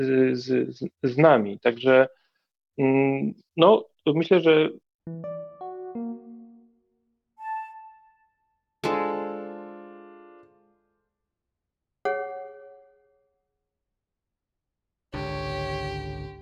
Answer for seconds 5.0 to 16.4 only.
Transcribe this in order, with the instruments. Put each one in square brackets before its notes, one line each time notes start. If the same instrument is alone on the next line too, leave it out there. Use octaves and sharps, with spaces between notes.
[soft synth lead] E3
D5
F#4
A#3
[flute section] A5
[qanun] G#3 A4 [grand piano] D4 F4 C5
[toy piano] G#4 C#5 F#5
[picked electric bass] G#1 C#2 D3 [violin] G4 [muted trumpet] C#5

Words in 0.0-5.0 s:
z, z, z nami. Także mm, no, myślę, że